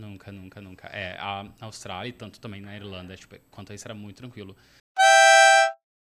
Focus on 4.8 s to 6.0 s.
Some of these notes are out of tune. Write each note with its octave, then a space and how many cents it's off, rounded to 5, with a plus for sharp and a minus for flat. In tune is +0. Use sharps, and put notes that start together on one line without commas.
E5 +0 G5 +0